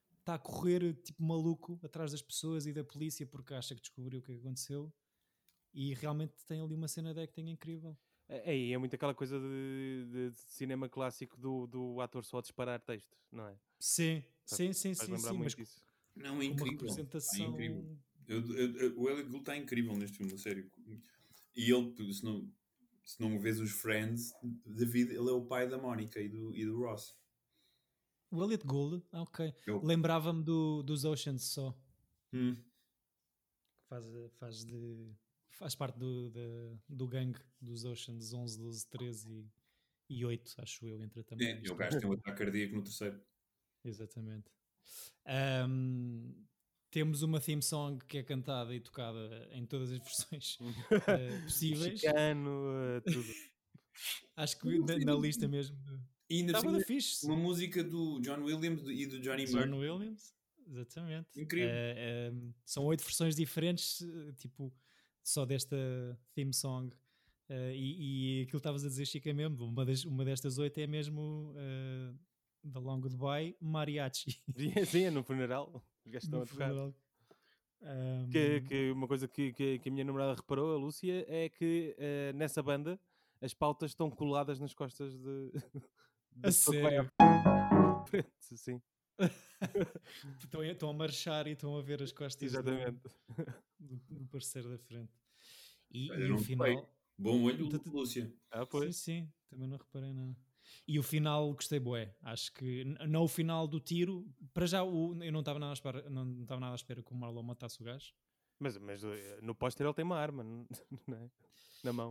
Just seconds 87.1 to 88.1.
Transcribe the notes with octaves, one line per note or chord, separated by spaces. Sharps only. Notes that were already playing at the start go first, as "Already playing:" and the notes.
G#2 E3 G#5
G1
G2 D#3 F#3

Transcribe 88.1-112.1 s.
frente, Sim, estão, a- estão a marchar e estão a ver as costas do, exatamente. do, do parceiro da frente. E, e o final. Bom olho, Tá- tá- Lúcia. Ah, Sim, pois. sim, também não reparei nada. E o final gostei bué. Acho que não o final do tiro, para já o, eu não estava nada à espera, não estava nada à espera que o Marlon matasse o gajo. Mas, mas eh, no póster ele tem uma arma é? na mão.